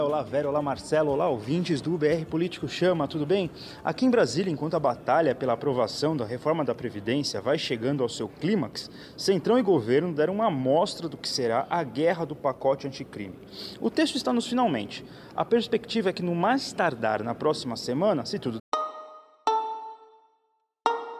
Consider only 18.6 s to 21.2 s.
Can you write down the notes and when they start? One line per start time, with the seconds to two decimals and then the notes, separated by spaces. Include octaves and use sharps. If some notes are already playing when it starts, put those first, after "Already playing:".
18.73 D#5
19.47 A4
20.86 A#4